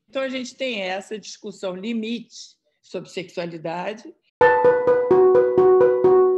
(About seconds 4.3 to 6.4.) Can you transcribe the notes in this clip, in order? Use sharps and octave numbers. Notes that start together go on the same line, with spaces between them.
B4 A5
B4
B4
F#4
B4
F#4
B4
F#4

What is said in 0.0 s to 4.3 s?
Então, a gente tem essa discussão limite sobre sexualidade